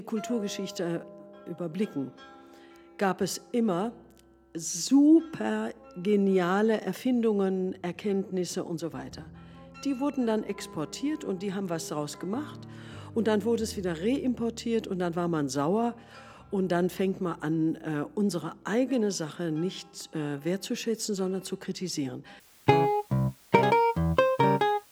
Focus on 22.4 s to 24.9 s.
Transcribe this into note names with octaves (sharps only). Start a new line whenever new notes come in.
C#3 E3 G#4
C2
C3 G3 G#4 A#4
A#4
E2
C5
C#3 G3 A#4
G#4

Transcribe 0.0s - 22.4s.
Kulturgeschichte überblicken, gab es immer super geniale Erfindungen, Erkenntnisse und so weiter. Die wurden dann exportiert und die haben was daraus gemacht. Und dann wurde es wieder reimportiert und dann war man sauer. Und dann fängt man an, äh, unsere eigene Sache nicht äh, wertzuschätzen, sondern zu kritisieren.